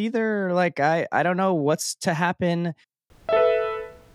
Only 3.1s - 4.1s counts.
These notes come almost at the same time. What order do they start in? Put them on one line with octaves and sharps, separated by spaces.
E5 A4 B4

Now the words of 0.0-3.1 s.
either. Like I I don't know what's to happen.